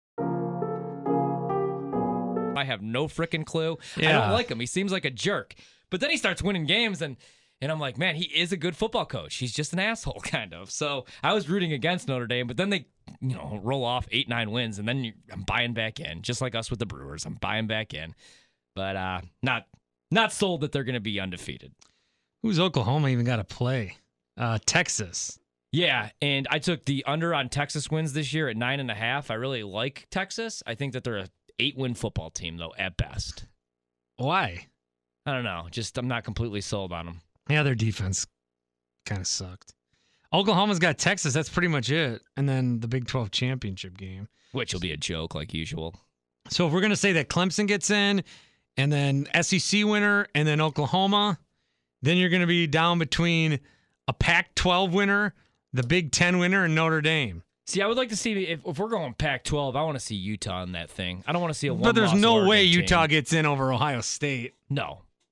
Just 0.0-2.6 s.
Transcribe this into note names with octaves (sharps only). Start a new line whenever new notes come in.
C#3 F3 A#3 A#4
A4
C#3 F3 A#3 G#4
G4
A#2 F#3 B3 G#4
A4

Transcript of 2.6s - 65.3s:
I have no freaking clue. I don't like him. He seems like a jerk. But then he starts winning games and and I'm like, man, he is a good football coach. He's just an asshole, kind of. So I was rooting against Notre Dame, but then they, you know, roll off eight, nine wins, and then you, I'm buying back in, just like us with the Brewers. I'm buying back in, but uh, not not sold that they're going to be undefeated. Who's Oklahoma even got to play? Uh, Texas. Yeah, and I took the under on Texas wins this year at nine and a half. I really like Texas. I think that they're a eight win football team though at best. Why? I don't know. Just I'm not completely sold on them. Yeah, their defense kind of sucked. Oklahoma's got Texas. That's pretty much it. And then the Big 12 championship game. Which will be a joke like usual. So if we're going to say that Clemson gets in and then SEC winner and then Oklahoma, then you're going to be down between a Pac 12 winner, the Big 10 winner, and Notre Dame. See, I would like to see if, if we're going Pac-12. I want to see Utah in that thing. I don't want to see a one. But there's no way Utah Team. gets in over Ohio State. No,